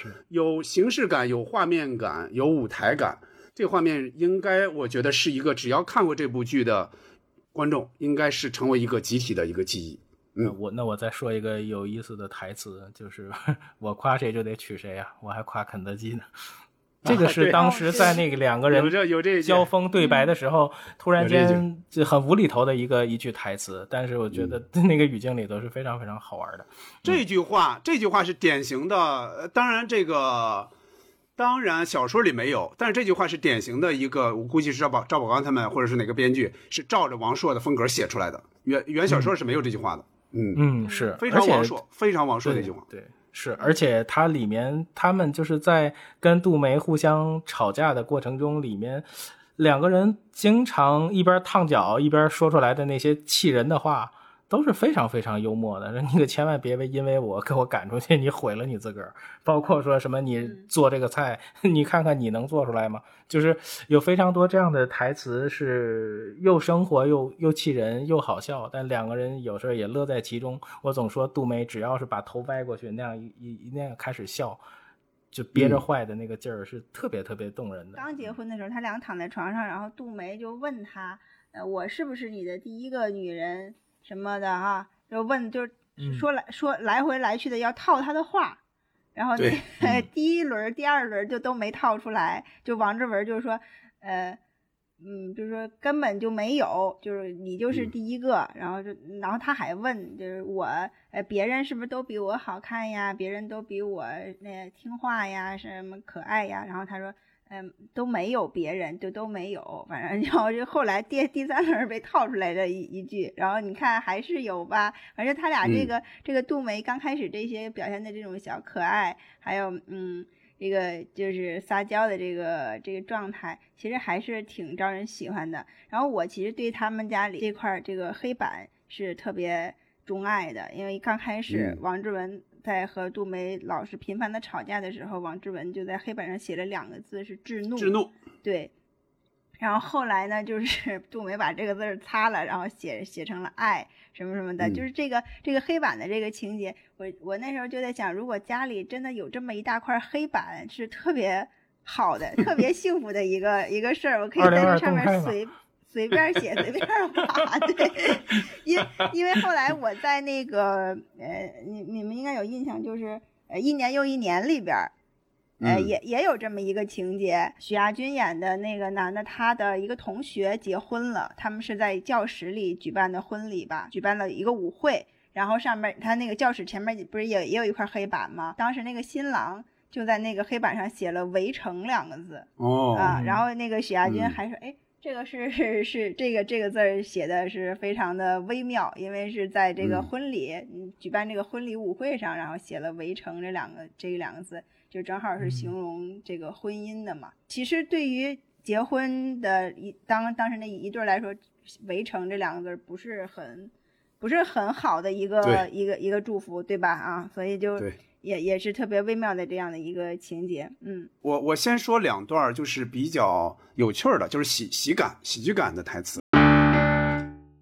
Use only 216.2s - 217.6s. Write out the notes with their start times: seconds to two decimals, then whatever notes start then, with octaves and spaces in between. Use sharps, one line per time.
216.33 D2 D3
216.73 D4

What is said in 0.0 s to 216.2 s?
有形式感、有画面感、有舞台感。这个画面应该，我觉得是一个只要看过这部剧的观众，应该是成为一个集体的一个记忆。嗯，我那我再说一个有意思的台词，就是我夸谁就得娶谁啊，我还夸肯德基呢。这个是当时在那个两个人有这有这交锋对白的时候，突然间就很无厘头的一个一句台词，但是我觉得那个语境里头是非常非常好玩的。这句话，这句话是典型的，当然这个。当然，小说里没有，但是这句话是典型的一个，我估计是赵宝赵宝刚他们或者是哪个编剧是照着王朔的风格写出来的。原原小说是没有这句话的。嗯嗯，是非常王朔，非常王朔那句话。对，是，而且它里面他们就是在跟杜梅互相吵架的过程中，里面两个人经常一边烫脚一边说出来的那些气人的话，都是非常非常幽默的。你可千万别为因为我给我赶出去，你毁了你自个儿。包括说什么你做这个菜， 你看看你能做出来吗？就是有非常多这样的台词，是又生活又又气人又好笑，但两个人有时候也乐在其中。我总说杜梅只要是把头歪过去，那样一一那样开始笑，就憋着坏的那个劲儿是特别特别动人的。刚结婚的时候，他俩躺在床上，然后杜梅就问他：“呃，我是不是你的第一个女人？”什么的哈，就问，就是说来说来回来去的要套他的话，然后那 第一轮、第二轮就都没套出来，就王志文就说，呃，嗯，就是说根本就没有，就是你就是第一个，然后就然后他还问，就是我，呃，别人是不是都比我好看呀？别人都比我那听话呀，什么可爱呀？然后他说。嗯，都没有别人，就都没有，反正 然后就后来第第三轮被套出来的一一句，然后你看还是有吧，反正他俩这个这个杜梅刚开始这些表现的这种小可爱，还有嗯这个就是撒娇的这个这个状态，其实还是挺招人喜欢的。然后我其实对他们家里这块这个黑板是特别钟爱的，因为刚开始王志文。在和杜梅老师频繁的吵架的时候，王志文就在黑板上写了两个字，是“怒”。制怒。对。然后后来呢，就是 杜梅把这个字儿擦了，然后写写成了“爱”什么什么的。就是这个这个黑板的这个情节，我我那时候就在想，如果家里真的有这么一大块黑板，是特别好的、特别幸福的一个一个事儿。我可以在这上面随。随便写随便画， 对，因因为后来我在那个呃，你你们应该有印象，就是呃一年又一年里边，呃也也有这么一个情节，许亚军演的那个男的，他的一个同学结婚了，他们是在教室里举办的婚礼吧，举办了一个舞会，然后上面他那个教室前面不是也也有一块黑板吗？当时那个新郎就在那个黑板上写了“围城”两个字，哦啊，然后那个许亚军还说，哎。这个是是 是这个这个字儿写的是非常的微妙，因为是在这个婚礼，嗯，举办这个婚礼舞会上，然后写了“围城”这两个这两个字，就正好是形容这个婚姻的嘛。其实对于结婚的一当当时那一对来说，“围城”这两个字不是很不是很好的一个一个一个祝福，对吧？啊，所以就。也也是特别微妙的这样的一个情节，嗯，我我先说两段，就是比较有趣的，就是喜喜感、喜剧感的台词。